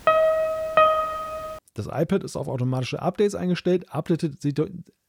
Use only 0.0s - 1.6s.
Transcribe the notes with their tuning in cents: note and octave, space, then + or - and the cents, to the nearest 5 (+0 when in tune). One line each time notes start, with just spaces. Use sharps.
D#5 +35
D#5 +15